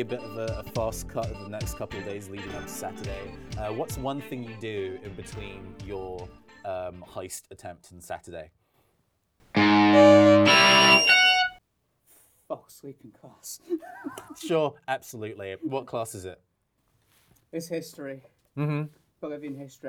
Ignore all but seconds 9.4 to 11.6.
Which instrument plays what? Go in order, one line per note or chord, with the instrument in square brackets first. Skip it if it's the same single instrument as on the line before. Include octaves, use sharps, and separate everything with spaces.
[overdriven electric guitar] G#2
[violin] D5
[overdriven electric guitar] G3 E4 [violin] F7
[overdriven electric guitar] F#5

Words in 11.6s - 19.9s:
Fall sleeping class. Sure, absolutely. What class is it? It's history. Mm-hmm. Bolivian history.